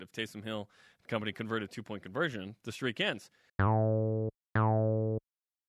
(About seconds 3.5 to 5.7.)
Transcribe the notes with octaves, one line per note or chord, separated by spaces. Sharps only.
G2
A2
A2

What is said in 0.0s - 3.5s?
if Taysom Hill and company convert a two point conversion, the streak ends.